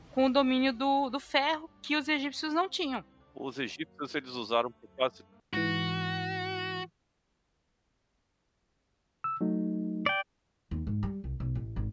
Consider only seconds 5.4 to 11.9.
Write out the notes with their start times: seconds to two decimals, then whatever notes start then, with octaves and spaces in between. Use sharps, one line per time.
5.53 G#2 E3 F#4
9.24 E6
9.41 F#3 A3 D#4
10.06 D5 G5
10.71 D#2
10.87 G#2
11.03 G3
11.24 C2
11.40 B1
11.55 A1
11.76 G#1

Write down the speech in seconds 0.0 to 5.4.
com o domínio do, do ferro que os egípcios não tinham. Os egípcios eles usaram por quase